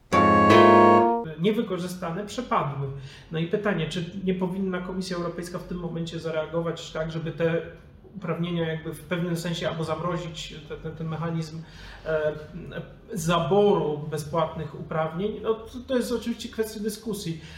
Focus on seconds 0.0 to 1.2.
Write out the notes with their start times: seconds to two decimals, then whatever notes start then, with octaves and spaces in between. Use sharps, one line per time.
0.13 F2 G#2 C#5
0.50 A3 A#3 E4 F4 E5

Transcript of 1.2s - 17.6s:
niewykorzystane, przepadły. No i pytanie, czy nie powinna Komisja Europejska w tym momencie zareagować tak, żeby te uprawnienia jakby w pewnym sensie albo zamrozić te, te, ten mechanizm e, zaboru bezpłatnych uprawnień, no to, to jest oczywiście kwestia dyskusji.